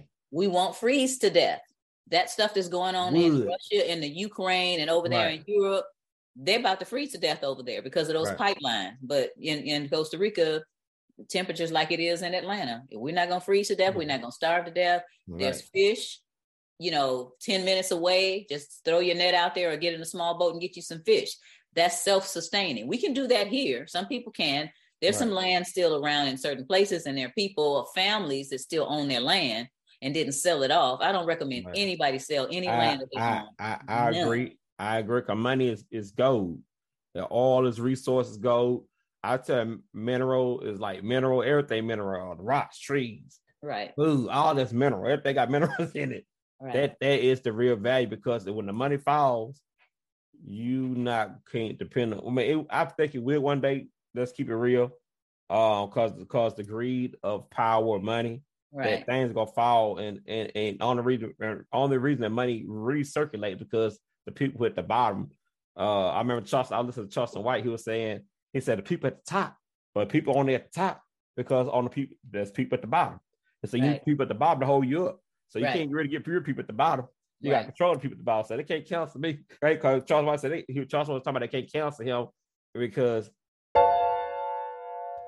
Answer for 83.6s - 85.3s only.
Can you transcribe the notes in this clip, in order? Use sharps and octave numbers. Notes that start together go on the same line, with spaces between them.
B4 C#5 F5 A5